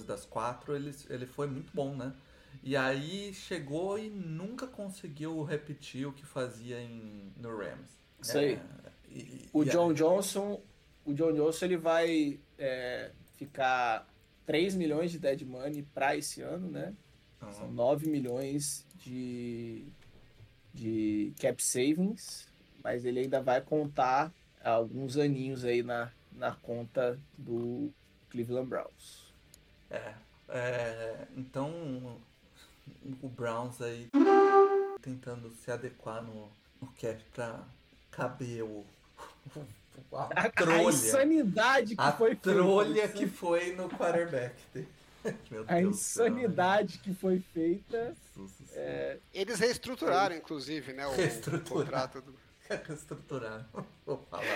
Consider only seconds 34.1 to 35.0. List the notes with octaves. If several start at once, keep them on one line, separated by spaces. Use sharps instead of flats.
C#4
E4
G4